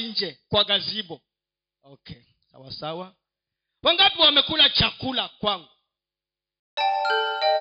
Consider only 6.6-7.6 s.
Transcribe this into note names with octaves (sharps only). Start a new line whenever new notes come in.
D5 G5 A5
F6
A4 G6
D#5 G5